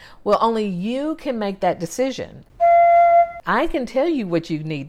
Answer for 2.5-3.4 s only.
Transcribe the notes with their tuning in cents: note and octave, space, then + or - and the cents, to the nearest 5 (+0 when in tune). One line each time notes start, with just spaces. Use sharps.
F5 -30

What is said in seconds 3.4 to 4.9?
I can tell you what you need